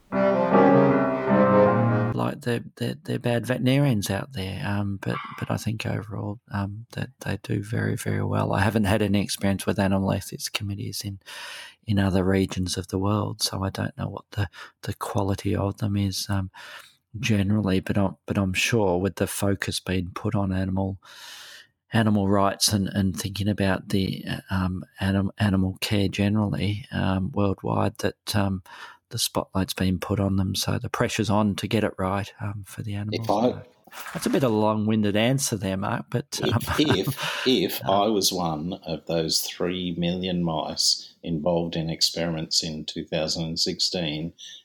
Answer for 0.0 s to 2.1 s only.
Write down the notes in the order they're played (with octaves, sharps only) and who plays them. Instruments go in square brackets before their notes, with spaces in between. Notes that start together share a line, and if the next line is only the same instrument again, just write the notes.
[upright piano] C2 [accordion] G3
[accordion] F3
[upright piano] C3 G3 C#4 G4 [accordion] D#3
[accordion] C#3
[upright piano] C2
[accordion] C3
[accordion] G#2 [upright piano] C3 G3 C4
[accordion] G#2
[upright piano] A#2
[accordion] G#2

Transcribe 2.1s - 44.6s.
like they're, they're bad veterinarians out there. Um, but but I think overall um, that they do very very well. I haven't had any experience with animal ethics committees in in other regions of the world, so I don't know what the the quality of them is um, generally. But I'm but I'm sure with the focus being put on animal animal rights and, and thinking about the um, anim, animal care generally um, worldwide that um, the spotlight's been put on them, so the pressure's on to get it right um, for the animals. If I, that's a bit of a long-winded answer there, Mark. But um, if if, I was one of those three million mice involved in experiments in 2016,